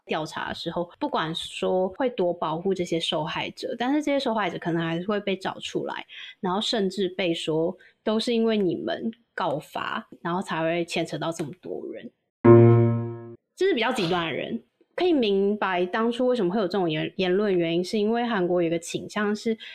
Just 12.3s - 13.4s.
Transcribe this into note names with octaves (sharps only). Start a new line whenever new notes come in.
A#2